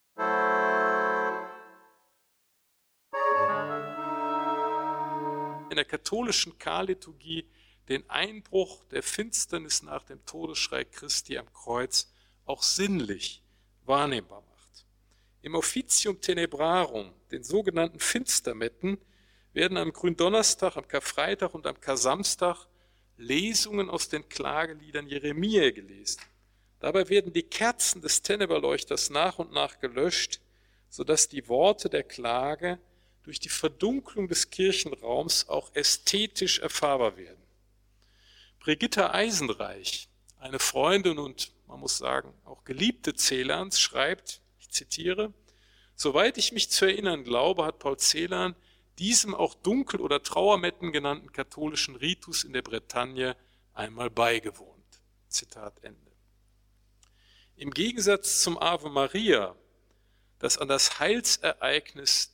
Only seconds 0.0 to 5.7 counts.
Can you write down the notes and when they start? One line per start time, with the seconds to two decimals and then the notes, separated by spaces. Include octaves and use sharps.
0.18 F#3 A3 E4 A4 C5
3.14 G#4 C#5 D5 A#5
3.36 G#2 D5 A5
3.49 D3 G#3
3.70 E5
3.96 D3 D#4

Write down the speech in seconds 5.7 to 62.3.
in der katholischen Karliturgie den Einbruch der Finsternis nach dem Todesschrei Christi am Kreuz auch sinnlich wahrnehmbar macht. Im Officium Tenebrarum, den sogenannten Finstermetten, werden am Gründonnerstag, am Karfreitag und am Karsamstag Lesungen aus den Klageliedern Jeremia gelesen. Dabei werden die Kerzen des Tenneberleuchters nach und nach gelöscht, sodass die Worte der Klage durch die Verdunklung des Kirchenraums auch ästhetisch erfahrbar werden. Brigitta Eisenreich, eine Freundin und man muss sagen auch Geliebte Celans, schreibt, ich zitiere, Soweit ich mich zu erinnern glaube, hat Paul Celan diesem auch Dunkel- oder Trauermetten genannten katholischen Ritus in der Bretagne einmal beigewohnt. Zitat Ende. Im Gegensatz zum Ave Maria, das an das Heilsereignis